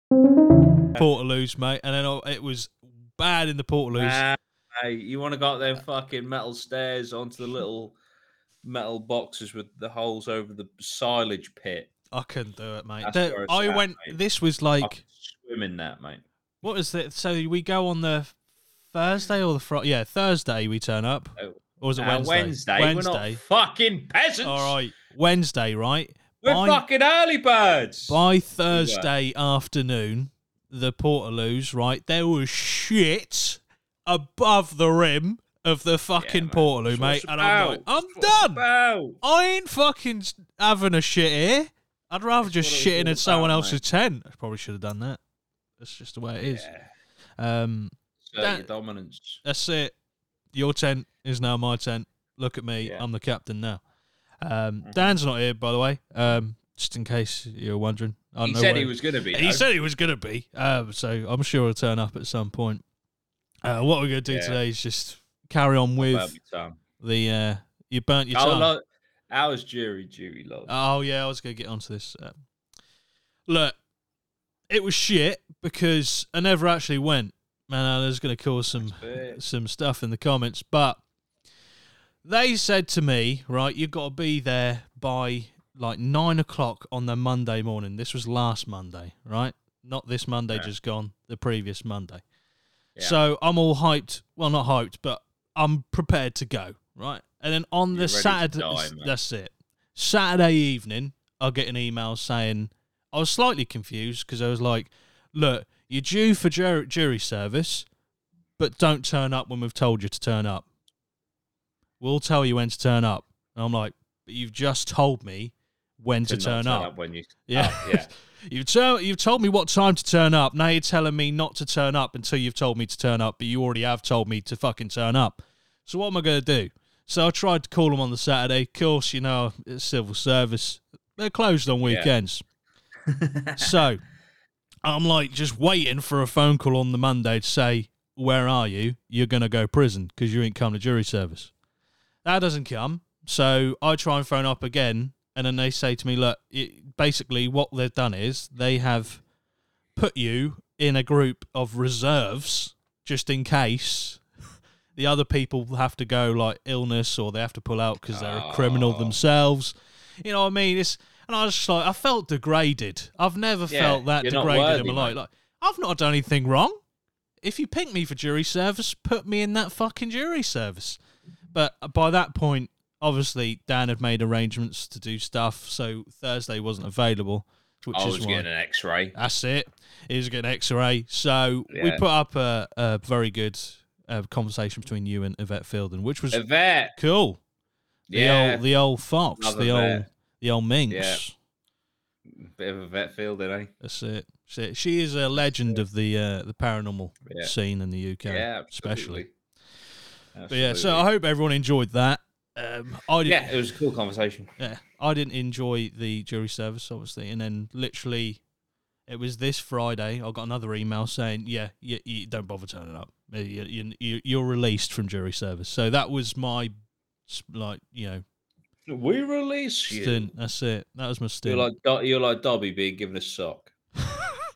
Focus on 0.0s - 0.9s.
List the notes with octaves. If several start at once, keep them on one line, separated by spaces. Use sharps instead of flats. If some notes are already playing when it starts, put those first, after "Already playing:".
C4
C#4
D#4
E2 C#3 E3 C#4 E4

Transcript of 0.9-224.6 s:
the Portaloos, mate, and then I, it was bad in the Portaloos. Hey, you want to go up them fucking metal stairs onto the little metal boxes with the holes over the silage pit. I couldn't do it, mate. I at, went. mate. This was like swimming that, mate. what was it? So we go on the Thursday or the Friday? Yeah, Thursday we turn up. Oh, Or was it Uh, Wednesday? Wednesday. We're not fucking peasants. All right, Wednesday, right? We're By- fucking early birds. By Thursday afternoon, the Portaloos, right? There was shit above the rim of the fucking mate. Portaloo, mate. And I'm like, about. I'm That's done. about. I ain't fucking having a shit here. I'd rather just what shit in at someone about, else's mate. tent. I probably should have done that. That's just the way it is. Yeah. Um, That- your dominance. that's it. Your tent is now my tent. Look at me. Yeah. Mm-hmm. I'm the captain now. Um, Dan's not here, by the way. Um, just in case you're wondering. I He said he was going to be. He though. said he was going to be. So I'm sure he'll turn up at some point. Uh, what we're going to do Yeah. today is just carry on with the uh, you burnt your tongue. lo- Ours jury duty, love. Oh yeah, I was gonna get onto this. Um, look, it was shit because I never actually went. Man, uh, I was gonna cause some some stuff in the comments, but they said to me, right, you've got to be there by like nine o'clock on the Monday morning. This was last Monday, right? Not this Monday Yeah. just gone, the previous Monday. Yeah. So I'm all hyped. Well, not hyped, but I'm prepared to go, right? And then on You're the Saturday, die, that's it. Saturday evening, I'll get an email saying I was slightly confused because I was like, "Look, you're due for jury, jury service, but don't turn up when we've told you to turn up. We'll tell you when to turn up." And I'm like, "But you've just told me when to, not turn, up. when you. Yeah. Oh, yeah. You've, tell, you've told me what time to turn up. Now you're telling me not to turn up until you've told me to turn up, but you already have told me to fucking turn up. So what am I going to do? So I tried to call them on the Saturday. Of course, you know, it's civil service. They're closed on weekends. so I'm like just waiting for a phone call on the Monday to say, Where are you? You're going to go prison because you ain't come to jury service. That doesn't come. So I try and phone up again. And then they say to me, Look, it, basically, what they've done is they have put you in a group of reserves just in case the other people have to go like illness or they have to pull out because they're a criminal Oh. themselves. You know what I mean? It's and I was just like, I felt degraded. I've never Yeah, felt that degraded in my life. Like, I've not done anything wrong. If you pick me for jury service, put me in that fucking jury service. But by that point, obviously, Dan had made arrangements to do stuff, so Thursday wasn't available. Which I is was why. getting an X-ray. That's it. He was getting an X-ray. So we put up a, a very good uh, conversation between you and Yvette Fielding, which was Yvette. cool. The Yeah. old, the old fox, Love the old. The old minx. Yeah. Bit of a vet field, eh? That's it. She, she is a legend of the uh, the paranormal Yeah. scene in the UK, Yeah, especially. absolutely. But yeah, so I hope everyone enjoyed that. Um, I didn't. yeah, it was a cool conversation. Yeah, I didn't enjoy the jury service, obviously, and then literally, it was this Friday. I got another email saying, "Yeah, you, you don't bother turning up. You, you, you're released from jury service." So that was my, like, you know, We release you. stint. That's it. That was my stint. You're like you're like Dobby being given a sock.